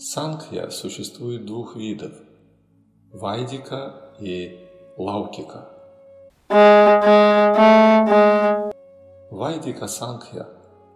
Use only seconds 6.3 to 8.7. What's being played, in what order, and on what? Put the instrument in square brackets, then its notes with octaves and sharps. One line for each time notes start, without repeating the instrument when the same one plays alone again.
[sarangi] G#3
G#3
A3
G#3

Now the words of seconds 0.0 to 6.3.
Санкхья существует двух видов– вайдика и лаукика–